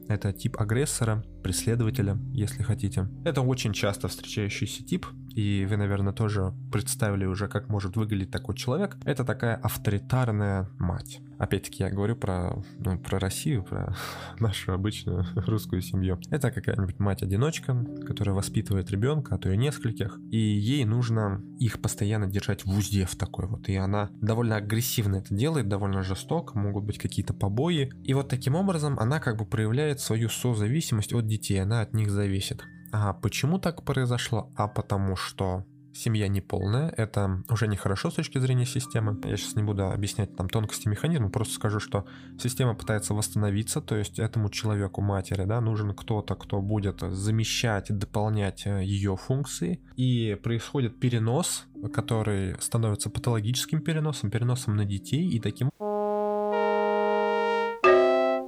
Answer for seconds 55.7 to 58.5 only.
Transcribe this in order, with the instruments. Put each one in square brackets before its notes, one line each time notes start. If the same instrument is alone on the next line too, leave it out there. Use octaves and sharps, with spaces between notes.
[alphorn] G#3
[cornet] A#4
[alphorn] C4 [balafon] F#4 C#5 D#5 [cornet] E5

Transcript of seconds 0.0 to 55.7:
Это тип агрессора, преследователя, если хотите. Это очень очень часто встречающийся тип, и вы, наверное, тоже представили уже, как может выглядеть такой человек. Это такая авторитарная мать. Опять-таки я говорю про, ну, про Россию, про нашу обычную русскую семью. Это какая-нибудь мать-одиночка, которая воспитывает ребенка, а то и нескольких, и ей нужно их постоянно держать в узде в такой вот. И она довольно агрессивно это делает, довольно жестоко, могут быть какие-то побои. И вот таким образом она как бы проявляет свою созависимость от детей, она от них зависит. А почему так произошло? А потому что семья неполная, это уже нехорошо с точки зрения системы. Я сейчас не буду объяснять там тонкости механизма, просто скажу, что система пытается восстановиться, то есть этому человеку, матери, да, нужен кто-то, кто будет замещать, дополнять э, ее функции, и происходит перенос который становится патологическим переносом, переносом на детей, и таким